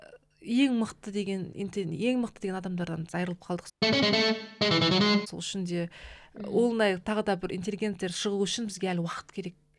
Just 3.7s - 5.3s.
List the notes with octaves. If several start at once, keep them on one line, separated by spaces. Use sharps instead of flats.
A3
C#4
G#3
A3
G#3
E3
E3
F#3
G#3